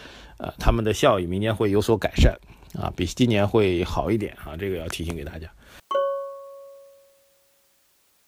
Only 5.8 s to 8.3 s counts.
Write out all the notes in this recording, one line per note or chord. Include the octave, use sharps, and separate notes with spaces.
C#5 C#6